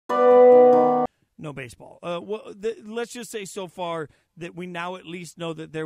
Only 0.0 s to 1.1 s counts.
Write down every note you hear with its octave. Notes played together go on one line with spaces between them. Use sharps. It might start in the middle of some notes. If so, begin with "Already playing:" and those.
B3 B4 D5
B3
D#3
D#3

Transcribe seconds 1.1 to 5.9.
no baseball. Uh, well, let's just say so far that we now at least know that there